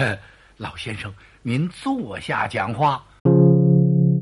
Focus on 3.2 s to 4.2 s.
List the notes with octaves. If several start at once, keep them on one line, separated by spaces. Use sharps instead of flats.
C#3 F3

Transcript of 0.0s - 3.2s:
老先生您坐下讲话，